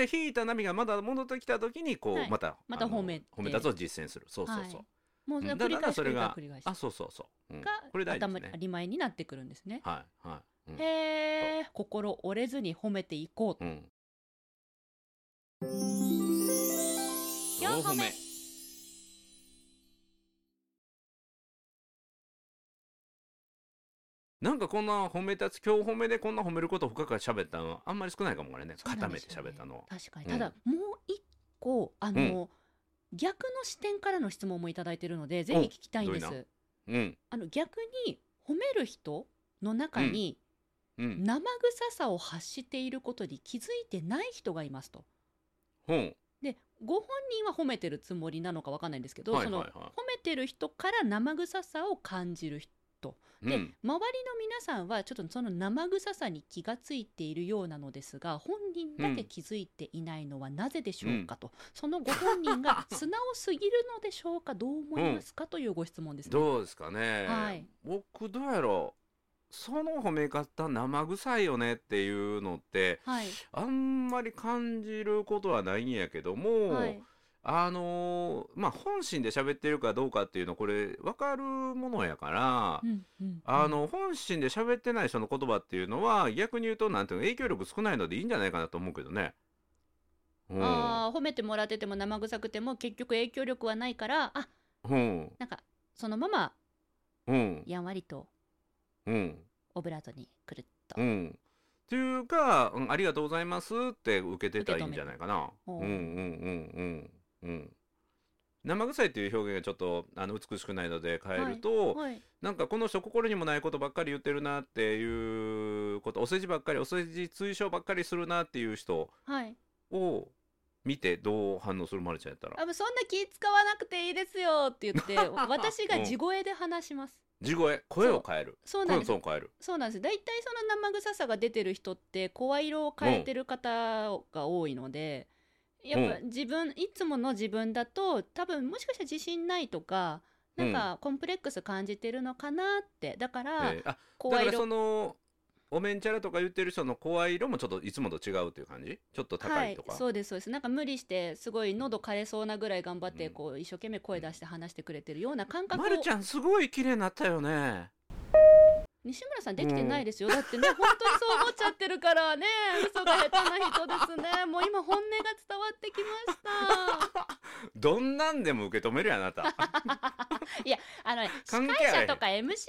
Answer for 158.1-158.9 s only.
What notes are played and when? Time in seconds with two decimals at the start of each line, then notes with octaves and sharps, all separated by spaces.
158.34 D#5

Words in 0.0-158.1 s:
で、引いた波がまだ戻ってきた時に、こう、はいまた、また褒めて褒めたつを実践する。そうそうそう。はいもう繰り返し繰りそれが返しあ、そうそうそう。うんがこれ大事頭ですね。り前になってくるんですね。はい、はい。うん。へえ心折れずに褒めていこう。うん。4歩目 なんかこんな褒め立つ今日褒めでこんな褒めることを深く喋ったのはあんまり少ないかもね。そうな固めて喋ったのは。確かに。うん。ただ、もう一個あの、逆の視点からの質問もいただいてるのでぜひ聞きたいんでどう。うん。あの逆に褒める人の中に、うん。生臭さを発していることに気づいてない人がいますと。ほんでご本人は褒めてるつもりなのかわかんないんですけど、はいそのはい。は褒めてる人から生臭さを感じる人。で、いうん。周りの皆さんはちょっとその生臭さに気がついているようなのですが本人だけ気づいていないのはなぜでしょうかと、そのご本人が 素直すぎるのでしょうかどう思いますか、というご質問ですね。どうですかね、はい。僕どうやろうその褒め方生臭いよねっていうのってはい、あんまり感じることはないんやけども、はい、あのーまあ本心で喋ってるかどうかっていうのこれ分かるものやから、うんうんあの本心で喋ってない人の言葉っていうのは逆に言うとなんていうの影響力少ないのでいいんじゃないかなと思うけどね。うん、あー褒めてもらってても生臭くても結局影響力はないからあうん、なんかそのままうん、やんわりとうん、オブラートにくるっと、うん。っていうか、うん、ありがとうございますって受けてたらいいんじゃないかな。うん。うんうんうんうん。生臭いっていう表現がちょっとあの美しくないので変えると、はい、なんかこの人心にもないことばっかり言ってるなっていうことお世辞ばっかりお世辞追奨ばっかりするなっていう人はい。を見てどう反応するまるちゃんやったら？あもうそんな気使わなくていいですよって言って私が地声で話します。地声？声を変える？そうなんです。トーンを変える？そうなんです。大体その生臭さが出てる人って声色を変えてる方が多いので、やっぱ自分いつもの自分だと多分もしかしたら自信ないとかなんかコンプレックス感じてるのかなって。だから、えーあだ声色からそのおめんちゃらとか言ってる人の声色もちょっといつもと違うっていう感じ？ちょっと高いとか、はい、そうですそうです。なんか無理してすごい喉枯れそうなぐらい頑張ってこう一生懸命声出して話してくれてるような感覚をまるちゃんすごい綺麗になったよね。